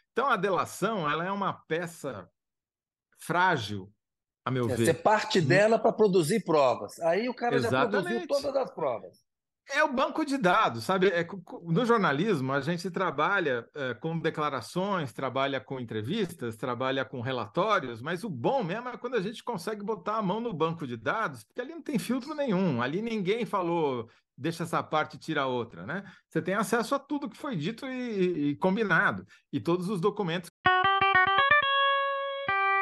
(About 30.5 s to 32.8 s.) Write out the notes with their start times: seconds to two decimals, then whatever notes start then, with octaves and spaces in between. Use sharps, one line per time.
30.66 F#4
30.84 G4
31.01 G4
31.15 F#4
31.27 G4
31.38 C#5
31.51 D5
31.62 C#5
32.49 G4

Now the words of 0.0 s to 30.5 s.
Então, a delação ela é uma peça frágil a meu é, ver. Você parte dela para produzir provas. Aí o cara Exatamente. já produziu todas as provas. É o banco de dados, sabe? É, no jornalismo, a gente trabalha é, com declarações, trabalha com entrevistas, trabalha com relatórios, mas o bom mesmo é quando a gente consegue botar a mão no banco de dados, porque ali não tem filtro nenhum, ali ninguém falou deixa essa parte tira a outra, né? Você tem acesso a tudo que foi dito e, e, combinado, e todos os documentos